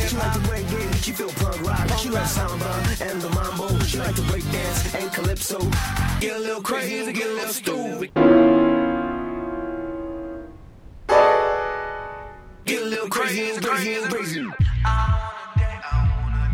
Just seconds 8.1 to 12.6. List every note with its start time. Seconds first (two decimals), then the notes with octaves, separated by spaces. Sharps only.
8.16 D#3 B3 C#4 E4 F4
11.09 F#4 G#4 A4 B4 D5 D#5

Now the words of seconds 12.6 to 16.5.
get a little crazy, and crazy, and crazy.